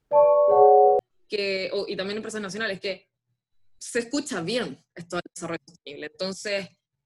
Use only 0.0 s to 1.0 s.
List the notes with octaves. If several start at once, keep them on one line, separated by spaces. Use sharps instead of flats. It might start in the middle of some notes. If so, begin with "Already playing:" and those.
B4 D5 A5 C#6
G#4 C#5 F#5
B4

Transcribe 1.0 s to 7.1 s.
que, y también empresas nacionales, que se escucha bien esto del desarrollo sostenible. Entonces,